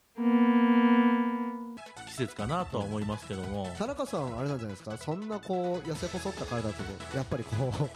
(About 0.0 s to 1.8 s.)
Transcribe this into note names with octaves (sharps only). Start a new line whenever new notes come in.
A#3 B3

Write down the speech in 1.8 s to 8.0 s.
季節かなとは思いますけども、う田中さんあれなんじゃないですか？そんなこう痩せ細った体だとやっぱりこう